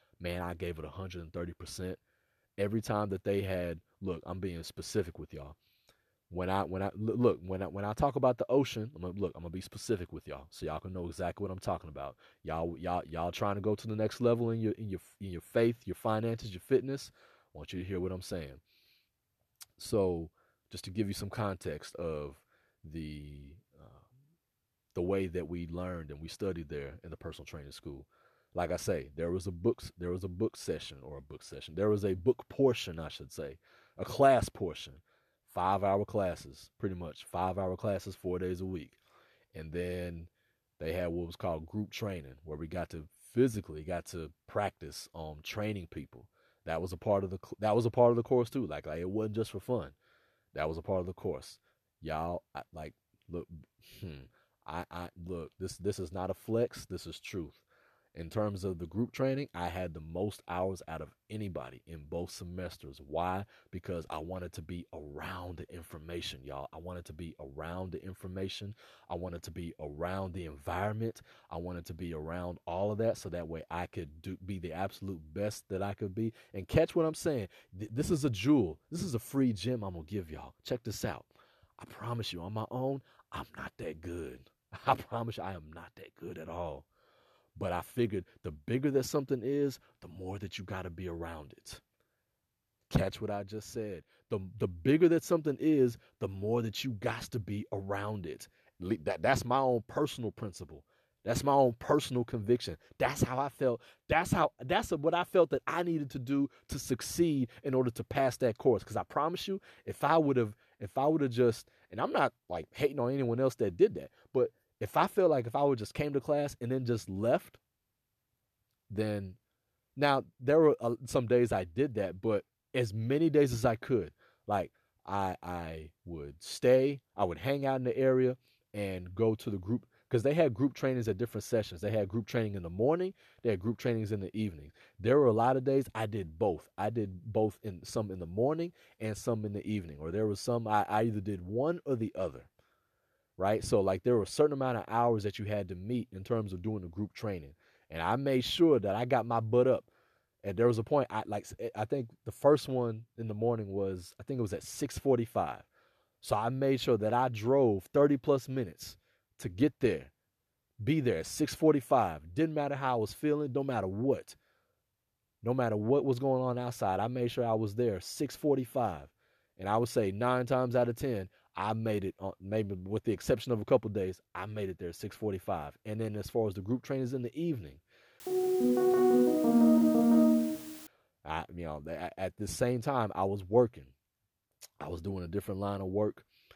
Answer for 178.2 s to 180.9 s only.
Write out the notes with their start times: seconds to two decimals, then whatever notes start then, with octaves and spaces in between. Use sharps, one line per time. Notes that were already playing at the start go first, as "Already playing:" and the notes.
178.27 F#4
178.43 F#4
178.60 B3
178.77 F#4
178.94 F#4
179.10 B3
179.27 D#4
179.44 A#3
179.61 D#4
179.78 D#4
179.95 A#3
180.11 D#4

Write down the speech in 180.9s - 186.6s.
I you know, at the same time I was working. I was doing a different line of work